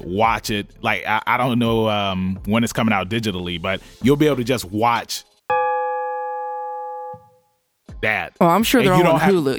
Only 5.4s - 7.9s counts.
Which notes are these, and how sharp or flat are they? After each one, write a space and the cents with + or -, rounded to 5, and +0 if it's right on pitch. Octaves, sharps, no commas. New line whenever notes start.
B4 +40 G#5 +15 D6 +0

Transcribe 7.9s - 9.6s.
that. Oh, I'm sure And they're all on have- Hulu.